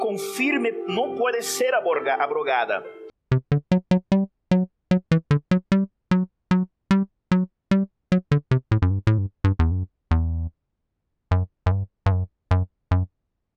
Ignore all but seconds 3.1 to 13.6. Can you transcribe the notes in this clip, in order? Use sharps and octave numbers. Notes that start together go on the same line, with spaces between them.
C3
D3
F#3
F#3
G3
F#3
F#3
E3
D3
F#3
G3
F#3
F#3
G3
F#3
G3
F#3
D3
C3
A2
F#2
G2
A2
G2
G2
E2
F#2
E2
F#2
F#2
G2
G2
F#2
F#2
F#2